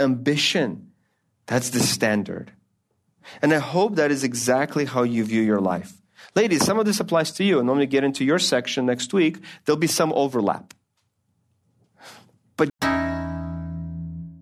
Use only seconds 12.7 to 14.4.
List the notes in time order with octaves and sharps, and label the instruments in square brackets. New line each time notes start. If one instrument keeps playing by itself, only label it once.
[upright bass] E2 [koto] C#4 D#4 E4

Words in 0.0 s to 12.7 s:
ambition. That's the standard. And I hope that is exactly how you view your life. Ladies, some of this applies to you. And when we get into your section next week, there'll be some overlap. But